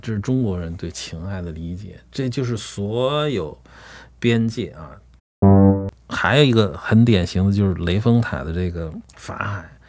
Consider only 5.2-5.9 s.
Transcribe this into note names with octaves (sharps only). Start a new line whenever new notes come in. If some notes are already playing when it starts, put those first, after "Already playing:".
G2